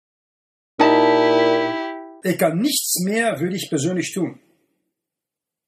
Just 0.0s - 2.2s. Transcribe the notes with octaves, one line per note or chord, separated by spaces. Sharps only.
A#2 D#4 E4 G4 A5